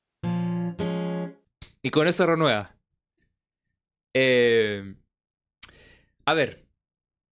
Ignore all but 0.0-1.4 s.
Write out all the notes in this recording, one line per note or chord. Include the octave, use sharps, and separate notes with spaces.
A#2 F3 C#4
F3 G#3 C#4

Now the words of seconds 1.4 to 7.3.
Y con eso renueva. Eh, a ver.